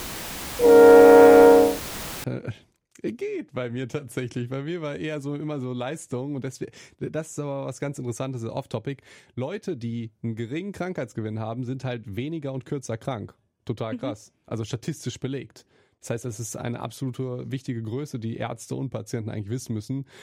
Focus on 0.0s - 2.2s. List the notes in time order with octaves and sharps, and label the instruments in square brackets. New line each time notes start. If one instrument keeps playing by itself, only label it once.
[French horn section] G#2 C#4 A#4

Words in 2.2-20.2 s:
Geht bei mir tatsächlich. Bei mir war eher so immer so Leistung und deswegen, das ist aber was ganz Interessantes, off-topic. Leute, die einen geringen Krankheitsgewinn haben, sind halt weniger und kürzer krank. Total mhm. krass. Mhm. Also statistisch belegt. Das heißt, es ist eine absolute wichtige Größe, die Ärzte und Patienten eigentlich wissen müssen,